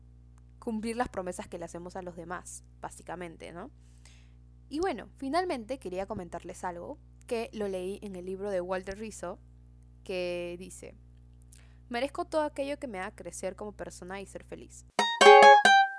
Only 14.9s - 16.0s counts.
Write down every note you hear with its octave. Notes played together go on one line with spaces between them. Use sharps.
A#5
G#4 C#5 G5
G#5
G5